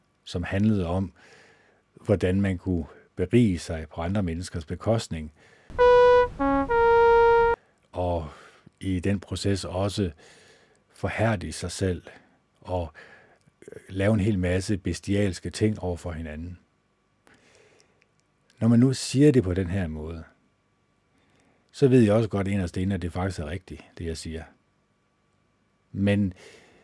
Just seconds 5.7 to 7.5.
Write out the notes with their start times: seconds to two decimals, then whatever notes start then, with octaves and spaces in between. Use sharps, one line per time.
5.79 B4
6.40 C#4
6.70 A#4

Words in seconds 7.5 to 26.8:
og i den proces også forhærdige sig selv og øh, lave en hel masse bestialske ting over for hinanden. Når man nu siger det på den her måde, så ved jeg også godt inderst inde, at det faktisk er rigtigt, det jeg siger. Men